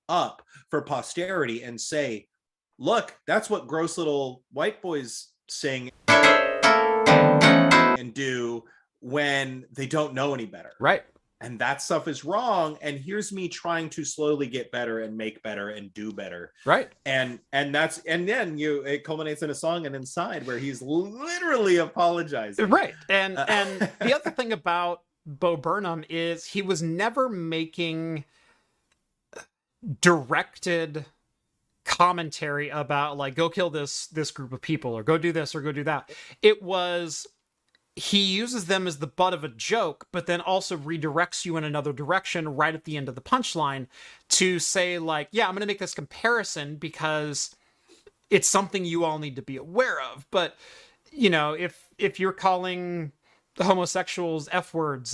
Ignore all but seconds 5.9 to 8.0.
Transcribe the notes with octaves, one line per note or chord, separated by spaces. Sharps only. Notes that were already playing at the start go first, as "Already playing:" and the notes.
D4 E4 A4 A#4 C#5 E5
G#4 A#4 C5 C#5 D#5 E5
A3 A#3 E4 A4 A#4
D3 D#3 F3 G3 B3 C4
E3 F3 A3 C#4 D#4 F#5
B3 D#4 E4 F#4 C5 A5